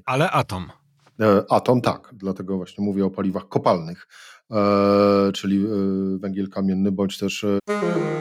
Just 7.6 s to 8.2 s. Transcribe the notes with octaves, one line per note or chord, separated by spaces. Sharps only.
G#3
F3
D#3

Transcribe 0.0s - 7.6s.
Ale atom. E, atom tak, dlatego właśnie mówię o paliwach kopalnych, e, czyli e, węgiel kamienny bądź też